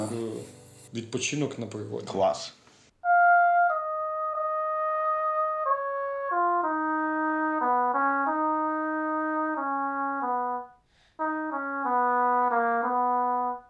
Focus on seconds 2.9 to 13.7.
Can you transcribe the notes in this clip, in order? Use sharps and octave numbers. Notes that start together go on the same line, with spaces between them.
F5
D#5
D#5
C#5
F4
D#4
B3
C#4
D#4
C#4
B3
D#4
C#4
B3
A#3
B3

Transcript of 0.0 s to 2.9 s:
е, відпочинок на природі. Клас.